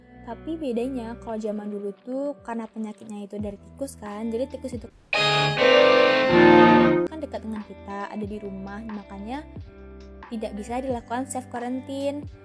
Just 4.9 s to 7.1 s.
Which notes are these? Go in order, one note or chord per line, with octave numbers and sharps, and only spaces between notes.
D2 G#4 D#5 G#5
A3 C4 D#4 B4 D5
D#2 A#2 F3 D#4 A5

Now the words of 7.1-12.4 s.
kan dekat dengan kita, ada di rumah, makanya tidak bisa dilakukan self quarantine